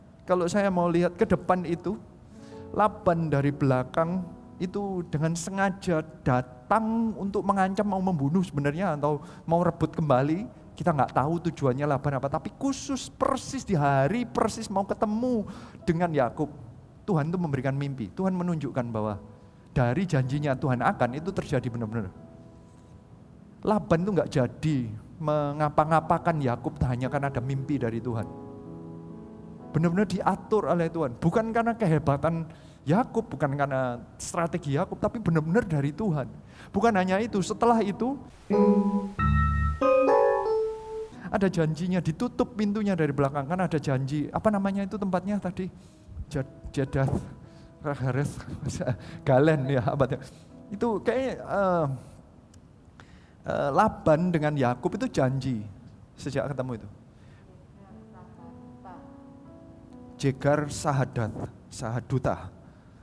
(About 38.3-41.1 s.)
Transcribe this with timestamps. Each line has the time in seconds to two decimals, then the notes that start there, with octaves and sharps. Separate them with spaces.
38.50 G3 G#3 G#4 B4
39.19 D2 G#2 E6 A#6
39.81 C#4 C5 D#6
40.07 G4 A4 B4 C#5 G#5 A5
40.46 A4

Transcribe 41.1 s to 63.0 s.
ada janjinya ditutup pintunya dari belakang kan ada janji apa namanya itu tempatnya tadi Jadat Hares Galen ya apa itu kayak uh, uh, Laban dengan Yakub itu janji sejak ketemu itu. Jegar Sahadat, Sahaduta